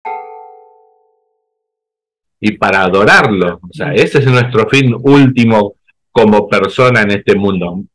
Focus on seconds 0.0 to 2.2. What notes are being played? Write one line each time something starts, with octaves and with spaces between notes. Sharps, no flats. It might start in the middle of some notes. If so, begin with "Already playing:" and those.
G#4 A4 B4 F#5 G5 A5